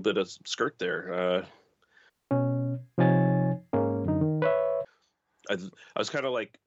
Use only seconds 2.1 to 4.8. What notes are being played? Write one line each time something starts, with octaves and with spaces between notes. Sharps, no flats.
B2 C#4
C3 F3 D#4 C#5 G#5 A6
G#2 G#3 A#3 C#4
F#2 D3 D#4
D#3
B4 C#5 E5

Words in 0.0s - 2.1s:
bit of skirt there. Uh,